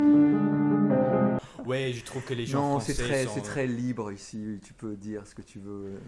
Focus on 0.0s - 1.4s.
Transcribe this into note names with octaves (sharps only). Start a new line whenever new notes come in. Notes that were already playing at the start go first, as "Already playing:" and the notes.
Already playing: D4
D3
G#3
D3
G#3
C3 C4
F3 G#3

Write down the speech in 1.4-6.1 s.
tout. Ouais, je trouve que les gens Non, français c'est très, sont... c'est très libre ici. Tu peux dire ce que tu veux.